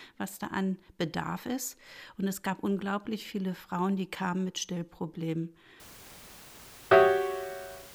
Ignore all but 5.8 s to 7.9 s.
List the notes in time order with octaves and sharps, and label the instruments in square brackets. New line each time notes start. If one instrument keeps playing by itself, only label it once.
[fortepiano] F#4 G4 C#5 E5 D#6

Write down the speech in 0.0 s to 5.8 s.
was da an Bedarf ist. Und es gab unglaublich viele Frauen, die kamen mit Stillproblemen.